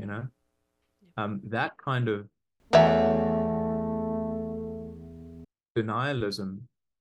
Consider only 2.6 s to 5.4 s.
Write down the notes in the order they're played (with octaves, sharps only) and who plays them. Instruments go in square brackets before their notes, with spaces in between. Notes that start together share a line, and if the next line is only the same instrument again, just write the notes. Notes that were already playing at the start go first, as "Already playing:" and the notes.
[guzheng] E2 [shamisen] F#3 C#5 E5 [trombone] A3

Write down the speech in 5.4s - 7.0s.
denialism